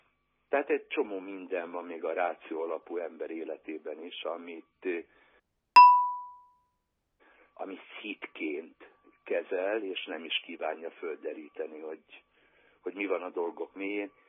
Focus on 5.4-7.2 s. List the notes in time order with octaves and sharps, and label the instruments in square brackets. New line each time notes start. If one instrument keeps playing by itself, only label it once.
[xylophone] B5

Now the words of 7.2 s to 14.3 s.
amit hitként kezel, és nem is kívánja földeríteni, hogy, hogy mi van a dolgok mélyén,